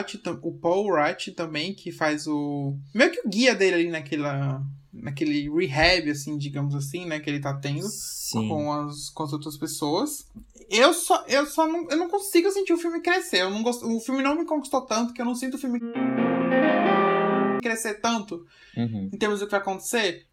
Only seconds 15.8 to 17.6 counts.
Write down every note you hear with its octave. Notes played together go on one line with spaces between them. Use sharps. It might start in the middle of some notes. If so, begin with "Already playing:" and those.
Already playing: A#3
C3
F3 A#3
A#2
C4
G#3 D#4
F4
F3 G4
G#3
C3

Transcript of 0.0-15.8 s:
tam- o Paul Rudd também, que faz o... Meio que o guia dele ali naquela... Naquele rehab, assim, digamos assim, né? Que ele tá tendo Sim. com as, com as outras pessoas. Eu só, eu só não, eu não consigo sentir o filme crescer. Eu não gosto, o filme não me conquistou tanto, que eu não sinto o filme